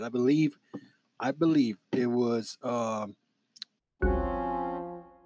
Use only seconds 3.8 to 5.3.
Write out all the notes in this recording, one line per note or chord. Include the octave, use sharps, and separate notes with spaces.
G1 C#2 F3 C4 C#4 F#4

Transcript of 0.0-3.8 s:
I believe, I believe it was, um,